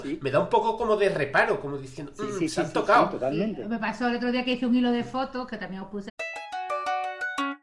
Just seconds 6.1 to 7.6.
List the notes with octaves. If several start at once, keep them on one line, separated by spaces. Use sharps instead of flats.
E5
G#5
F#4
D5
F#4
F#5
F#5
C#4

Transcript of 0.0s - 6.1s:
Sí. Me da un poco como de reparo, como diciendo, "Mm, sí, se sí, han sí, tocado. sí, totalmente. Me pasó el otro día que hice un hilo de fotos, que también os puse